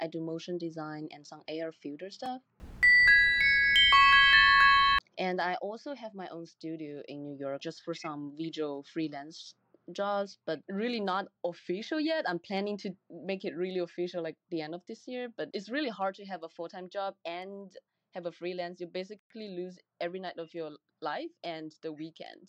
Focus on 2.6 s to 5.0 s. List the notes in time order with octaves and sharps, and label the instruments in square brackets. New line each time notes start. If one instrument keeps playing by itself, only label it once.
[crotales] B6
G#6
C#7
G7
C#6
G#6
A6
G#6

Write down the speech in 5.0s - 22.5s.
And I also have my own studio in New York just for some visual freelance jobs, but really not official yet. I'm planning to make it really official like the end of this year. But it's really hard to have a full time job and have a freelance. You basically lose every night of your life and the weekend.